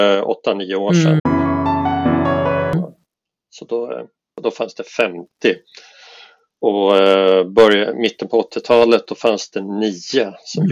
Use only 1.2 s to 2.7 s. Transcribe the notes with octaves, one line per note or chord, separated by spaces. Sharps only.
F#2 C#3 E3 B5
C#6
A5
F#5
F#2 C#3 E3 D5
C#5
B4